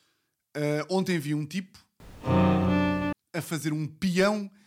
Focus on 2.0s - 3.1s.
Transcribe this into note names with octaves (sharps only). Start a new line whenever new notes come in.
F#2 C3 D#3
D4